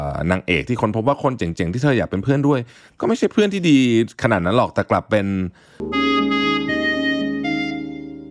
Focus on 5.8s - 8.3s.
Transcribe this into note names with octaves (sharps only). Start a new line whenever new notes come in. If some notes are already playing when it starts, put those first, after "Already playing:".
Already playing: D#2 D#3 G#3
C#4 G#4
G#3
G#4
D#3
D#2 D#5
C#4
G#3
D#3 F5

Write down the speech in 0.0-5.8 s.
นางเอกที่คนพบว่าคนเจ๋งๆ ที่เธออยากเป็นเพื่อนด้วยก็ไม่ใช่เพื่อนที่ดีขนาดนั้นหรอกแต่กลับเป็น